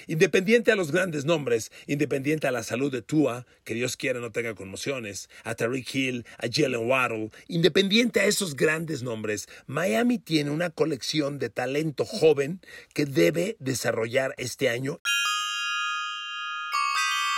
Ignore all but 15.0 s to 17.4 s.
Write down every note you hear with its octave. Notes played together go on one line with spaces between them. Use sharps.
F6 G#6 D#7 F7 G7
D#6
C#6 D6 C#7
D#6 G6 B6 D#7
G7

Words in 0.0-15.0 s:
independiente a los grandes nombres, independiente a la salud de Tua, que Dios quiera no tenga conmociones, a Tariq Hill, a Jalen Waddle, independiente a esos grandes nombres, Miami tiene una colección de talento joven que debe desarrollar este año